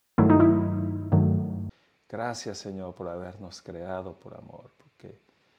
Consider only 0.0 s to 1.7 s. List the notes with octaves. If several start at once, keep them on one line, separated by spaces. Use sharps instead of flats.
G2 D#3 F#3 A3 E4
D#4
E4
G2 D#3 F#3 A3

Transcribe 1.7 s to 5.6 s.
Gracias, Señor, por habernos creado por amor, porque